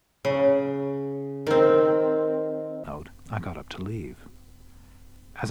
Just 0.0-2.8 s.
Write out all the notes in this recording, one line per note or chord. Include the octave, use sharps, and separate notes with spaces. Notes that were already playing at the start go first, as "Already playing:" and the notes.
C#3
D#3 C4